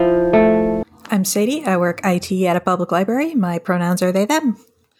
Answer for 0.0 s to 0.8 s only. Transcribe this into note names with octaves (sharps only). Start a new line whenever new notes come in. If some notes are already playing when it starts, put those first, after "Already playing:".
Already playing: F3 E4
A3